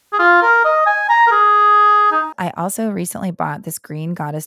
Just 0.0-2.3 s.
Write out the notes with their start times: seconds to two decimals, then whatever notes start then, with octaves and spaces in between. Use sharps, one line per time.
0.13 G#4
0.19 F4
0.42 A#4
0.65 D#5
0.86 G#5
1.09 A#5
1.27 A#4
1.32 G#4
2.11 D#4